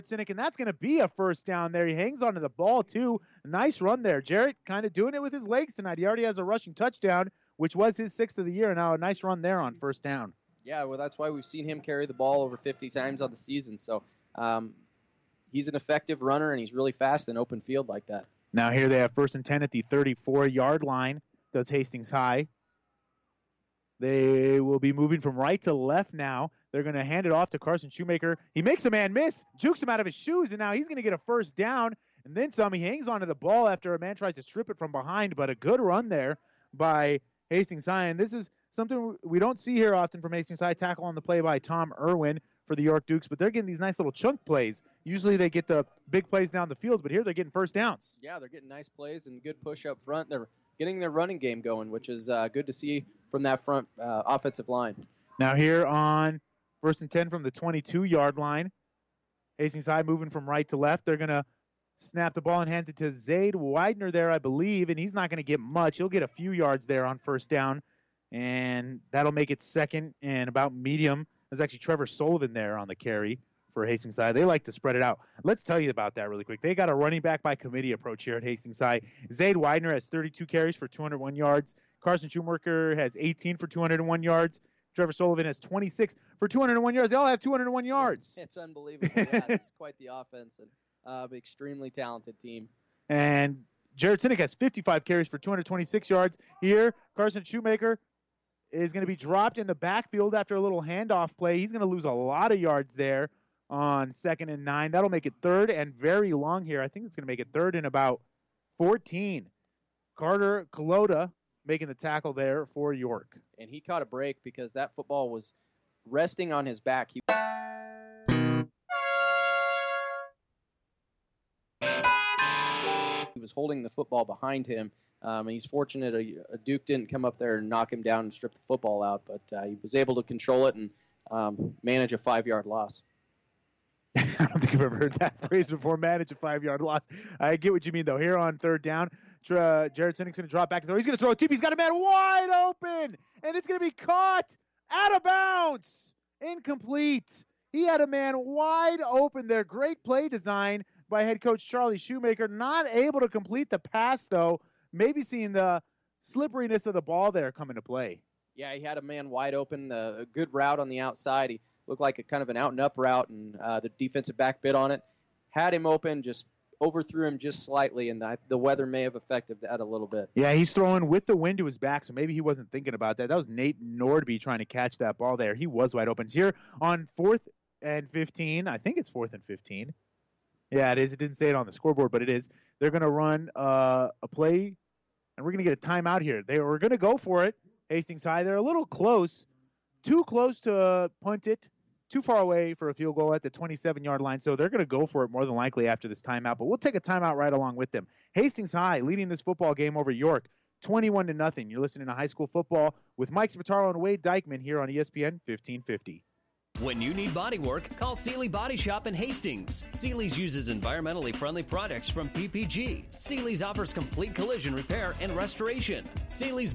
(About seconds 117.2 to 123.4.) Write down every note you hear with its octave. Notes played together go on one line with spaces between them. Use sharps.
A3 E5 F#5
B2 D#3
C#5 F5
E2 C3 D5 G6
G#4 B5 F#6
D3 G#4 C6 G6 A6
G4 A#4 G5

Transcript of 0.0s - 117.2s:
Sinek, and that's going to be a first down there. He hangs onto the ball, too. Nice run there. Jared. kind of doing it with his legs tonight. He already has a rushing touchdown, which was his sixth of the year. Now a nice run there on first down. Yeah, well, that's why we've seen him carry the ball over 50 times on the season. So um, he's an effective runner, and he's really fast in open field like that. Now here they have first and 10 at the 34 yard line. Does Hastings High. They will be moving from right to left now. They're going to hand it off to Carson Shoemaker. He makes a man miss, jukes him out of his shoes, and now he's going to get a first down. And then some. He hangs onto the ball after a man tries to strip it from behind, but a good run there by Hastings High. And this is something we don't see here often from Hastings High. Tackle on the play by Tom Irwin for the York Dukes, but they're getting these nice little chunk plays. Usually they get the big plays down the field, but here they're getting first downs. Yeah, they're getting nice plays and good push up front. They're getting their running game going, which is uh, good to see from that front uh, offensive line. Now here on first and 10 from the 22 yard line. Hastings High moving from right to left. They're to snap the ball and hand it to Zayd Widener there, I believe, and he's not to get much. He'll get a few yards there on first down. and that'll make it second and about medium. There's actually Trevor Sullivan there on the carry for Hastings High. They like to spread it out. Let's tell you about that really quick. They got a running back by committee approach here at Hastings High. Zade Widener has 32 carries for 201 yards. Carson Shoemaker has 18 for 201 yards. Trevor Sullivan has 26 for 201 yards. They all have 201 yards. It's unbelievable. Yeah, it's quite the offense and uh, extremely talented team. And Jared Sinek has 55 carries for 226 yards. Here, Carson Shoemaker is going to be dropped in the backfield after a little handoff play. He's going to lose a lot of yards there on second and nine. That'll make it third and very long here. I think it's going to make it third and about 14. Carter Kalota making the tackle there for York. And he caught a break because that football was resting on his back. He